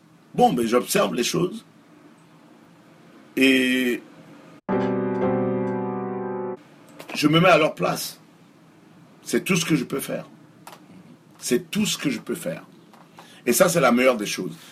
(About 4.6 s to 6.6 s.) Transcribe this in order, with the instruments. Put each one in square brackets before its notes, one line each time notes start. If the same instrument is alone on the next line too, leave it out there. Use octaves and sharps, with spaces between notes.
[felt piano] B2 G3 C4 G4 C5
B2 G3 C4 G4 C5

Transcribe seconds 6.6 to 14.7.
je me mets à leur place. C'est tout ce que je peux faire. C'est tout ce que je peux faire. Et ça, c'est la meilleure des choses.